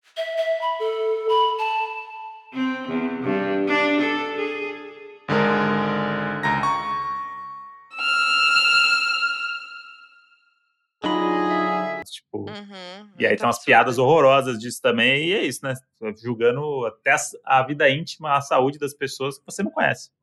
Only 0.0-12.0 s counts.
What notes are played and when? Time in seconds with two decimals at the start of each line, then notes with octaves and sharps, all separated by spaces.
0.17 E5
0.37 E5
0.61 B5
0.79 A4
1.29 B5
1.58 A5
2.54 C4
2.88 E2
3.23 G2
3.67 D4
4.01 A4
4.37 G#4
5.28 G#1 D3 G#3 A#4
6.43 C#2 A#5 A#6
6.63 C#6
7.96 E6 F6
11.04 D3 F#3 D4 D#4 F4 G#4 D#5 B5
11.50 E5